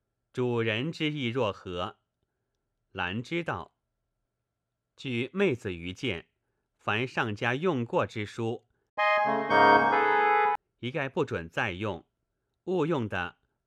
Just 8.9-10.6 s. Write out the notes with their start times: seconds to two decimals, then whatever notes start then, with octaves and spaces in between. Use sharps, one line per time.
8.98 D#5 G#5 C6
9.26 C#3 A3
9.50 G#2 C#3 A#3 D#4 C#6 G6
9.91 G#4 A4 B4